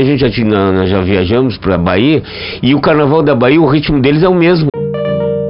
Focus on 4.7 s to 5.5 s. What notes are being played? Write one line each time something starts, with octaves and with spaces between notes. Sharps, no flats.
F2 D3 G3 A#4
D5
F2 D3 G3 D5
A#4